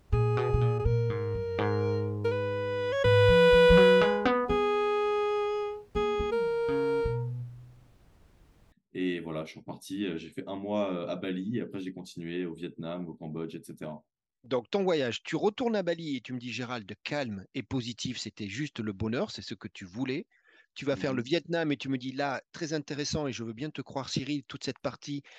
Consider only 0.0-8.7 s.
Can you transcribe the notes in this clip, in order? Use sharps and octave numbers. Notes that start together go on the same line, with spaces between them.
A#2 G#4
B2
B2
A#2
G#4
A#2 A#4
G#2
F#2
G#2
A#4
B4
C#5
G#2 B4
F3
F3
F3
F#3
G#3
B3
B3 G#4
A#3 G#4
A#3
A#4
D#3
C#3
B2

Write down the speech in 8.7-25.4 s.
Et voilà, je suis reparti. euh, J'ai fait un mois euh, à Bali après, j'ai continué au Vietnam, au Cambodge, etc. Donc, ton voyage, tu retournes à Bali et tu me dis, Gérald, calme et positif, c'était juste le bonheur, c'est ce que tu voulais. Tu vas faire le Mhm. Vietnam et tu me dis, là, très intéressant, et je veux bien te croire, Cyril, toute cette partie,